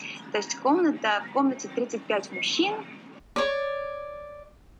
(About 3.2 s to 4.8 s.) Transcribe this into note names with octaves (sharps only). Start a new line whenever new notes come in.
C#5 D5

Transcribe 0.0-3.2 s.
То есть комната, в комнате 35 мужчин,